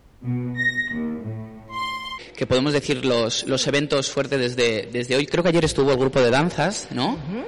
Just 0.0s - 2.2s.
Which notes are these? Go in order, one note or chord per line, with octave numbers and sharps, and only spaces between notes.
B2
A#6
D#2
A2
C6